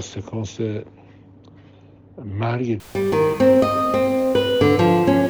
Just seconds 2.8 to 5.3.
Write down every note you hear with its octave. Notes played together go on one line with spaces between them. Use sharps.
G3
D#3
C4
D#5
C4
B4
D3
F3
C#4